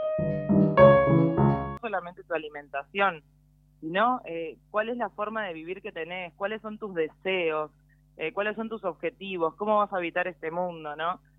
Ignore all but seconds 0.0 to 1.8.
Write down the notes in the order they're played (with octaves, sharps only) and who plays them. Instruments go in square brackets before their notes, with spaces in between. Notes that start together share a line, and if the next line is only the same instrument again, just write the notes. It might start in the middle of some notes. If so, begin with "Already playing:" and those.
Already playing: [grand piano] D#5
G1
G2 D#3
C#2 C#5
C#3 E3
C#2